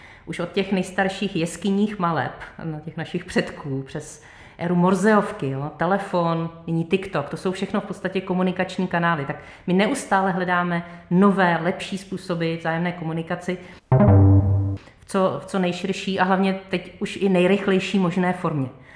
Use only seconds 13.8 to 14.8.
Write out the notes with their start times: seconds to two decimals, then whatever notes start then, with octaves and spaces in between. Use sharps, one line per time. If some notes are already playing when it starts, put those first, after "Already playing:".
13.92 C3
14.00 G#3
14.08 G2